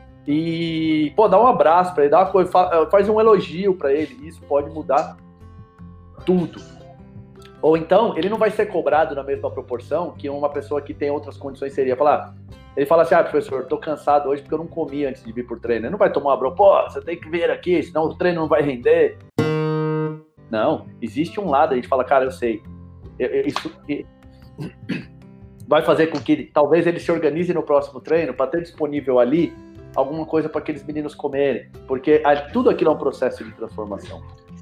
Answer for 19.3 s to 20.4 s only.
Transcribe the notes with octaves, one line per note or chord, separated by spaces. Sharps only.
D#3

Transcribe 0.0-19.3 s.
e, pô, dá um abraço para ele, dá uma coisa, faz um elogio para ele, isso pode mudar tudo. Ou então, ele não vai ser cobrado na mesma proporção que uma pessoa que tem outras condições seria. Falar, ele fala assim: ah, professor, tô cansado hoje porque eu não comi antes de vir por treino. Ele não vai tomar uma bro, pô, você tem que vir aqui, senão o treino não vai render.